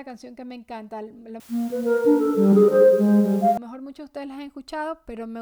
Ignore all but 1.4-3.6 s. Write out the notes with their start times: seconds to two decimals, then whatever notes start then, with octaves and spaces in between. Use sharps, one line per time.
1.50 A#3
1.71 B4
1.85 A#4
2.06 D4
2.20 A4
2.36 G3
2.54 G#4
2.71 C5
2.97 G#3
3.23 G3
3.41 F5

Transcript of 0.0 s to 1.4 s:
canción que me encanta. A lo